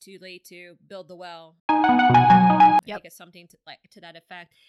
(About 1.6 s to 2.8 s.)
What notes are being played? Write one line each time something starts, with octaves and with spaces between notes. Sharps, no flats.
D#4 G#5
F#5
B3
F#5
B2 G#5
F#3 G#5
D#4
G#5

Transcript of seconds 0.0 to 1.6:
too late to build the well.